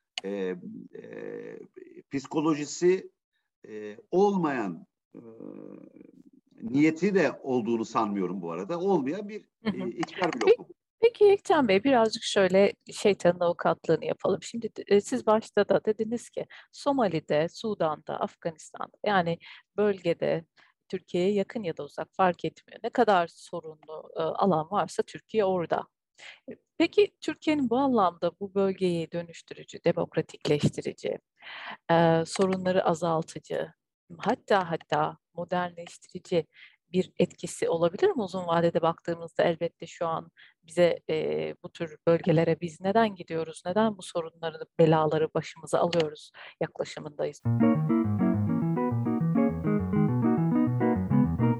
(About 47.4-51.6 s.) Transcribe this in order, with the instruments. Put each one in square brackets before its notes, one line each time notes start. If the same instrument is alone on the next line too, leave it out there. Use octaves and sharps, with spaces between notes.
[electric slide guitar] A#2
A#3 D#4 A#4 C#5
D#3
A#3 E4
G#2
F#3 A#3 C#4 E4
G#2
E3 A#3 C#4
E3
B3 F#4 B4
A#2
A#3 D#4 F#4
E3
A#3 C#4 G#4 C#5
E2
D#3 G#3
F#2
D#3 G#3
B2
A#3 D#4 F#4
E3
B3 D#4
B2
A#3 D#4 F#4 B4
F#2
C#3 G#3 B3
E2
B2 A#3 D#4 A#4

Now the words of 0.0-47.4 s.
e, e, psikolojisi e, olmayan e, niyeti de olduğunu sanmıyorum bu arada. Olmayan bir e, iktidar bloku. Peki Ekten Bey birazcık şöyle şeytanın avukatlığını yapalım. Şimdi e, siz başta da dediniz ki Somali'de, Sudan'da, Afganistan'da yani bölgede Türkiye'ye yakın ya da uzak fark etmiyor. Ne kadar sorunlu e, alan varsa Türkiye orada. Peki Türkiye'nin bu anlamda bu bölgeyi dönüştürücü, demokratikleştirici, e, sorunları azaltıcı, hatta hatta modernleştirici bir etkisi olabilir mi uzun vadede baktığımızda elbette şu an bize e, bu tür bölgelere biz neden gidiyoruz, neden bu sorunları, belaları başımıza alıyoruz yaklaşımındayız